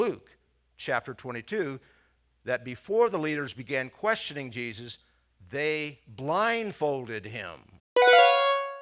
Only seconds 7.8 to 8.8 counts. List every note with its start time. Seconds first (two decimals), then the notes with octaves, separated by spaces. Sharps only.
7.96 B4
8.02 F#5
8.07 B4
8.13 F5
8.18 C#5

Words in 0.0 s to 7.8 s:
Luke chapter 22 that before the leaders began questioning Jesus, they blindfolded him,